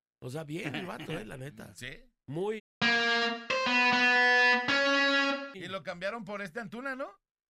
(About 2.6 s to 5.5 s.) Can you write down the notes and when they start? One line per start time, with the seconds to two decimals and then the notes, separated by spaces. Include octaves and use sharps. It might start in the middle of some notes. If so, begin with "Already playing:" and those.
2.82 A#3
3.51 C5
3.67 B3
3.93 B3
4.69 C#4